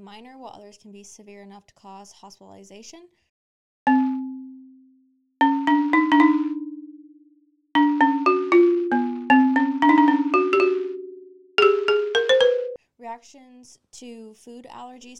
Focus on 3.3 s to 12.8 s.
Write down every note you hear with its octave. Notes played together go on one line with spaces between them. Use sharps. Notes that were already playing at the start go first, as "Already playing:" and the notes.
C4
C#4
D4
D#4
D4
D#4
D4
C#4
F#4
F4
B3
C4
C#4
D4
D#4
D4
C#4
F#4
G4
F#4
G#4
G4
G#4
A#4
C5
B4